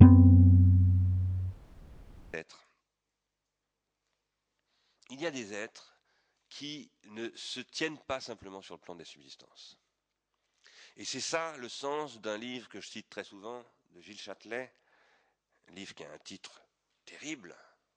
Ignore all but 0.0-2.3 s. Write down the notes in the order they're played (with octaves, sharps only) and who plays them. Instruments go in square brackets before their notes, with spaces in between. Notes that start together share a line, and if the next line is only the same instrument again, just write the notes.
[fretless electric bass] F#2 B3 C4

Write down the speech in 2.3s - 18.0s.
êtres. Il y a des êtres qui ne se tiennent pas simplement sur le plan des subsistances. Et c'est ça le sens d'un livre que je cite très souvent, de Gilles Châtelet, un livre qui a un titre terrible,